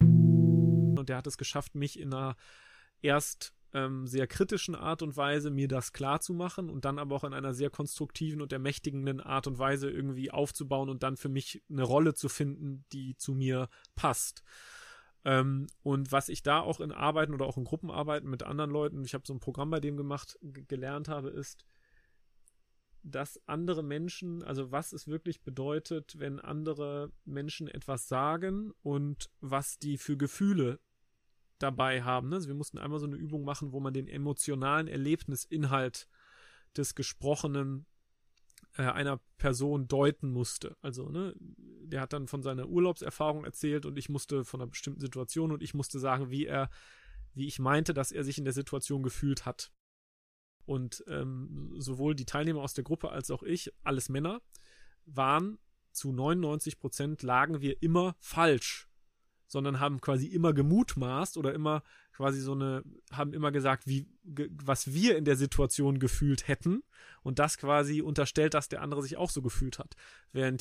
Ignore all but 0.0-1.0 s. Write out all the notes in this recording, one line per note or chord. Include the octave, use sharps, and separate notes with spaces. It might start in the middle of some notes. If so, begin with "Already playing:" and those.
A#2 E3